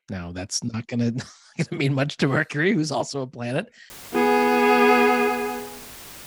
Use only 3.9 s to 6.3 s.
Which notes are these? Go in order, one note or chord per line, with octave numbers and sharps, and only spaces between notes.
B3 G#4